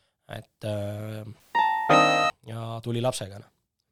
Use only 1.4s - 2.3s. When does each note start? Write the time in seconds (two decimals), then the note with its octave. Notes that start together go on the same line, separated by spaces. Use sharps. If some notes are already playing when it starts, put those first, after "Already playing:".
1.55 A5 A#5
1.89 D#3 C4 D4 D#5 F5 D#6 E6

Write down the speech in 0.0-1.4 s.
et äh,